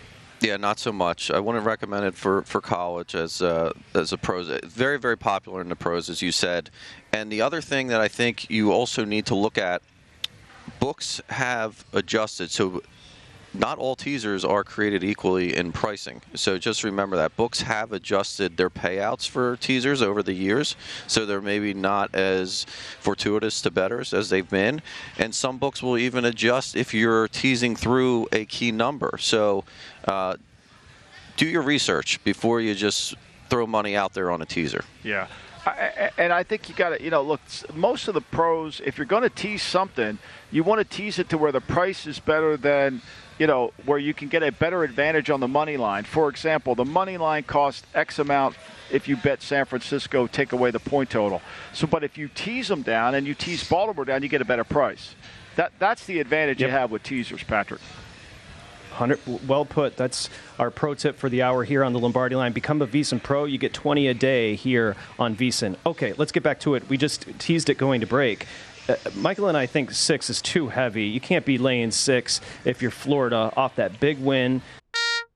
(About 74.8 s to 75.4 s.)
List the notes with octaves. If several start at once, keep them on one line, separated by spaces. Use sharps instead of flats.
A#4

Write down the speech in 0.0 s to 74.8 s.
Yeah, not so much. I wouldn't recommend it for, for college as uh, as a pros. Very very popular in the pros, as you said. And the other thing that I think you also need to look at, books have adjusted. So not all teasers are created equally in pricing. So just remember that books have adjusted their payouts for teasers over the years. So they're maybe not as fortuitous to betters as they've been. And some books will even adjust if you're teasing through a key number. So uh, do your research before you just throw money out there on a teaser. Yeah. I- And I think you got to, you know, look, most of the pros, if you're going to tease something, you want to tease it to where the price is better than, you know, where you can get a better advantage on the money line. For example, the money line costs X amount if you bet San Francisco, take away the point total. So, but if you tease them down and you tease Baltimore down, you get a better price. That that's the advantage you have with teasers, Patrick. 100, well put. That's our pro tip for the hour here on the Lombardi line. Become a VSiN Pro. You get 20 a day here on VSiN. Okay, let's get back to it. We just teased it going to break. Uh, Michael and I think six is too heavy. You can't be laying six if you're Florida off that big win.